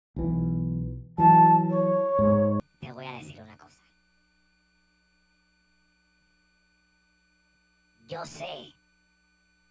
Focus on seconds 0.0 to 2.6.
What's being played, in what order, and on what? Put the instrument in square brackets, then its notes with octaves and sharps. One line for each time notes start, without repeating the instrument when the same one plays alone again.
[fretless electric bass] B1 E3
[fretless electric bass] E3 F#3 [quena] A5
[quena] C#5
[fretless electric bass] G#2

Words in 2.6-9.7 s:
te voy a decir una cosa. Yo sé